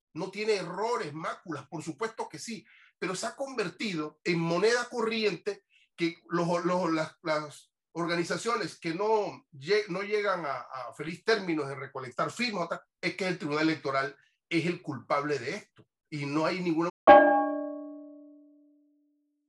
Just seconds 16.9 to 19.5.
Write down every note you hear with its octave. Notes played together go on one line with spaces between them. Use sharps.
D4 D5 D#5 C#6